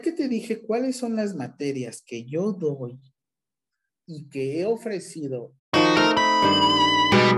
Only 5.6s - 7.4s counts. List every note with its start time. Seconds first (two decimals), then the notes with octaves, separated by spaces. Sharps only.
5.74 D#3 F3 D#4 F#4
5.97 A3 C4 D#4 A#4
6.17 D#4 B5
6.42 G2 D#3 C5
7.12 B2 G3 G#3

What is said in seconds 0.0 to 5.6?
que te dije cuáles son las materias que yo doy y que he ofrecido,